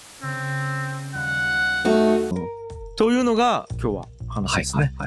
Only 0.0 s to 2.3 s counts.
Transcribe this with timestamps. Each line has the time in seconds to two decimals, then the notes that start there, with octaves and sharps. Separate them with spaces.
0.22 C#3 C4
1.14 D#2 G3 F#5
1.85 A3 D#4 F#4